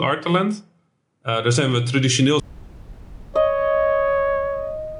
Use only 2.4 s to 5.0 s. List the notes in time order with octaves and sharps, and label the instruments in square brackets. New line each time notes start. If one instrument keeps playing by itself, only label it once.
[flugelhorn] C#5 [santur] D#5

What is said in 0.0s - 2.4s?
arttalent. Eh daar zijn we, traditioneel